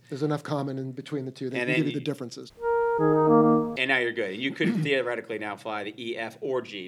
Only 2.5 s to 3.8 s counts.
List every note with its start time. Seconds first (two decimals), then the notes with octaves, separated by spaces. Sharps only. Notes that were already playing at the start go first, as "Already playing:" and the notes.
2.60 A#4
2.99 D#3 G#4
3.14 D#4
3.28 A#3
3.43 A#3